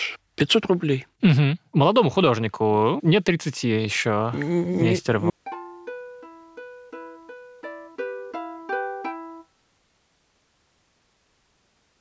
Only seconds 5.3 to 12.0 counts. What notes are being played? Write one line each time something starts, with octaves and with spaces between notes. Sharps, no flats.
G5
F4 A5
B4
E4
B4
E4 B4
B4
E4 D5
G4 B4
E4 F5
G4 B4
E4 G5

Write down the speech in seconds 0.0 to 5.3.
500 рублей. Угу. Молодому художнику нет 30 еще Нестерову.